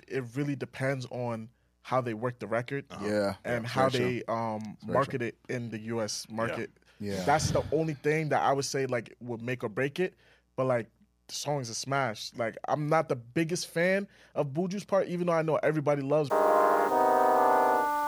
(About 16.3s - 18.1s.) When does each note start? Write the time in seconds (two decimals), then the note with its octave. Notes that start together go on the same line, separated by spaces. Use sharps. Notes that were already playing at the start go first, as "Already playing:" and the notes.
Already playing: G2 D#3 G#3
16.43 F4
16.89 C3 D#3 B3 D#4
17.35 D4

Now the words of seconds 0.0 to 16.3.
It really depends on how they work the record. Yeah. and Yeah, how very they um market it in the U.S. market. Yeah. that's the only thing that I would say like would make or break it. But like the song is a smash. Like I'm not the biggest fan of Buju's part, even though I know everybody loves